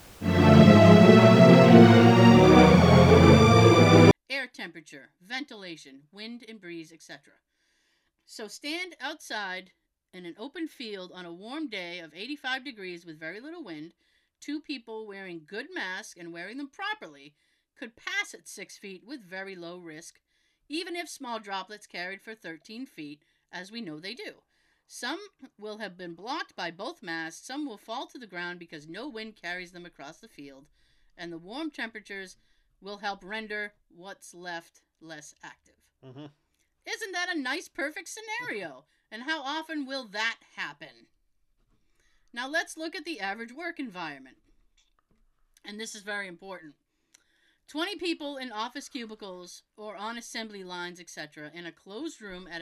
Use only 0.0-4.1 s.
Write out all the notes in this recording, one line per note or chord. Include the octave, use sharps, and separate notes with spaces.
F#2 D3 F3 A3 E5
G#2 F3 G#3
A#2 F#3 A3 E5
C3 F3 A#3
A2 F3 A#3 F#5
A#2 F#3 A#3 A#5
D#2 D#3 F#3 B3 D6
F2 C3 F3 G#3 C#6
F2 C#3 E3 A3 D6
A2 F3 A#3
G#2 E3 G3 B3 D6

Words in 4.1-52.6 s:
air temperature, ventilation, wind and breeze, etc. So stand outside in an open field on a warm day of 85 degrees with very little wind. Two people wearing good masks and wearing them properly could pass at 6 feet with very low risk, even if small droplets carried for 13 feet, as we know they do. Some will have been blocked by both masts, some will fall to the ground because no wind carries them across the field, and the warm temperatures will help render what's left less active. hmm Isn't that a nice, perfect scenario? And how often will that happen? Now let's look at the average work environment. And this is very important. 20 people in office cubicles or on assembly lines, etc., in a closed room at